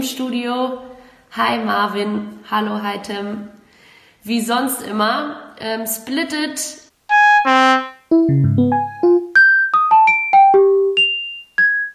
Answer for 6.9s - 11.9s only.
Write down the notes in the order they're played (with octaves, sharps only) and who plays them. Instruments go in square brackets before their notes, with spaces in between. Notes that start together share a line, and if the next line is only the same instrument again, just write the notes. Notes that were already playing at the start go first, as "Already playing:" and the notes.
[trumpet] G#5
C4
[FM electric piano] E4
C#3
G#2
B3
G#5
F4
[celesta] G6
D#6
A5
D7
G5
G4
F7
G#6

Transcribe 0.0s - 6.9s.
Studio. Hi Marvin, hallo hi Tim. Wie sonst immer. Ähm, splitted